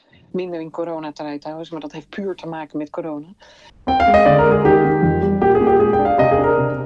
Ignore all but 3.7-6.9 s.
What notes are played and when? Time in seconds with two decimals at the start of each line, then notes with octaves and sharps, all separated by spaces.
3.87 C4 G5
4.00 F5
4.07 G#3
4.14 D#5
4.25 D3 D5
4.38 A#4
4.46 G#3
4.52 G#4
4.64 D#3 G4
4.84 D#3
5.03 F2
5.23 G3
5.41 A#2 G4
5.55 G#4
5.61 A#2
5.67 G4
5.80 G#3 G#4
5.93 G5
5.99 D4
6.05 F5
6.18 C3 D#5
6.31 G#4
6.38 D4
6.44 A#4
6.58 C3